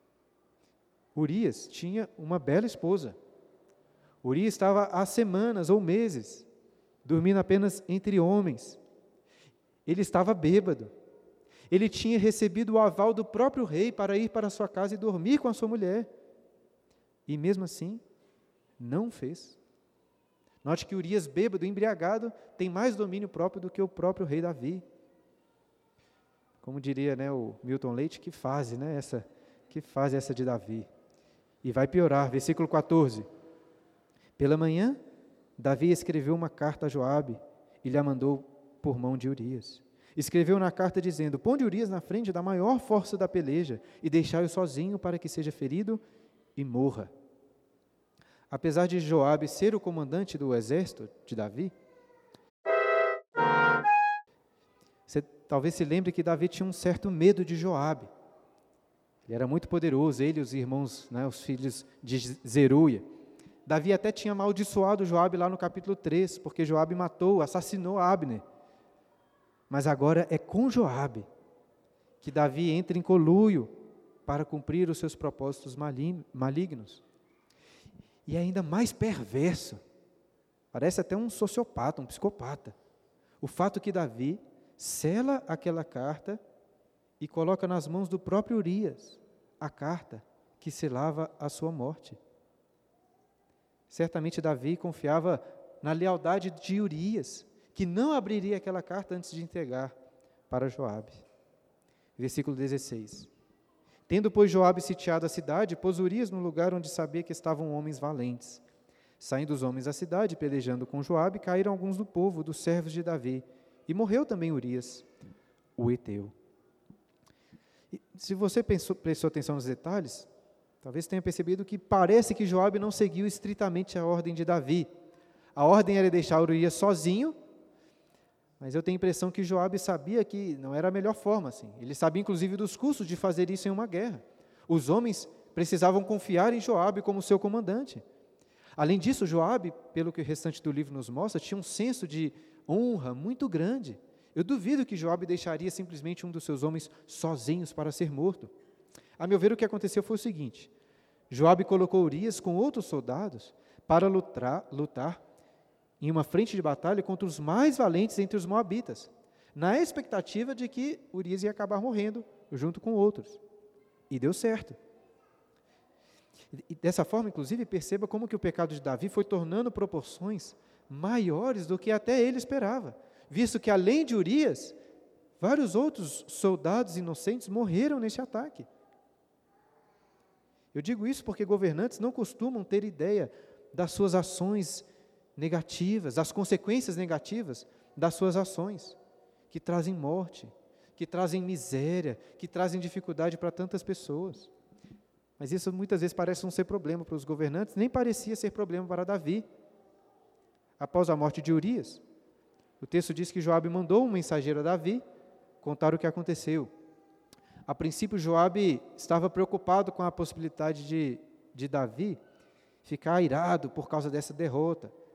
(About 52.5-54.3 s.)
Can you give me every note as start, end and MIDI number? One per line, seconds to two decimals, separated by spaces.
52.67 53.14 67
52.67 53.14 68
52.67 53.14 71
52.67 53.14 72
52.67 53.14 75
52.67 53.14 76
53.37 53.77 39
53.37 53.77 50
53.37 53.77 52
53.37 53.77 58
53.37 53.77 60
53.37 53.77 70
53.85 54.14 80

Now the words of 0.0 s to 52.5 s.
Urias tinha uma bela esposa. Urias estava há semanas ou meses dormindo apenas entre homens. Ele estava bêbado. Ele tinha recebido o aval do próprio rei para ir para sua casa e dormir com a sua mulher. E mesmo assim, não fez. Note que Urias, bêbado, embriagado, tem mais domínio próprio do que o próprio rei Davi. Como diria né, o Milton Leite, que fase, né, essa, que fase essa de Davi. E vai piorar, versículo 14. Pela manhã, Davi escreveu uma carta a Joabe e lhe a mandou por mão de Urias. Escreveu na carta dizendo: Ponde Urias na frente da maior força da peleja e deixai-o sozinho para que seja ferido e morra. Apesar de Joabe ser o comandante do exército de Davi,